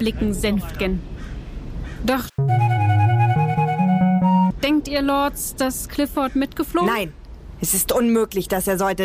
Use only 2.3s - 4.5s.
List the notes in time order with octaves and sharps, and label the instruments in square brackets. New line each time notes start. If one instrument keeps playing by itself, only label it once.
[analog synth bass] C#3
[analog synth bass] A#2 [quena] F#5
[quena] G#5
F#5
[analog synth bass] G#2 [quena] G#5
[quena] F#5
G#5
[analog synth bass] A#2 [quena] F#5
[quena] G#5
F#5
[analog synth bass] D#3 [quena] G#5
[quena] F#5
[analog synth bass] D#3 [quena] G#5
[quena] F#5
[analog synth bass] F#3 [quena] G#5
[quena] F#5
[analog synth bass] F#3
[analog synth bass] F#3 [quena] A#5